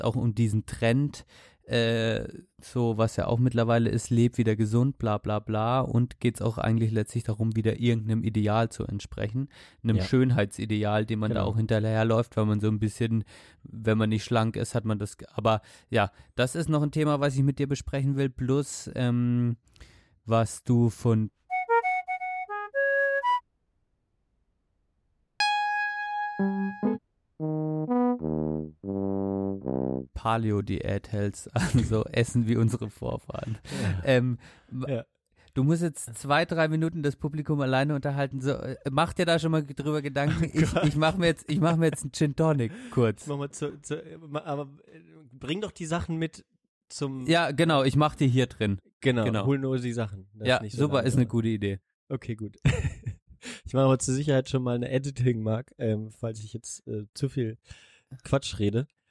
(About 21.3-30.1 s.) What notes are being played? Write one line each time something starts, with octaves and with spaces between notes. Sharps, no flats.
F#5
A#4
F#5
F#5
F#5
G#4
C#5
B5
G#5
G3
G#3 B3 A4
D#3
B3
D#2
G2
C2